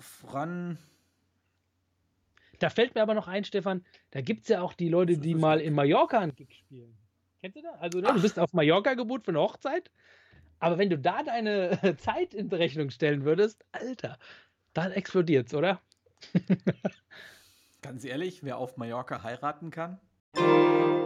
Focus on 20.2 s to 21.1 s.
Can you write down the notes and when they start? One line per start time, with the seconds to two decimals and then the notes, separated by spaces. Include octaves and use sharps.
20.36 D#3 G3 A#3 F4 C5 A6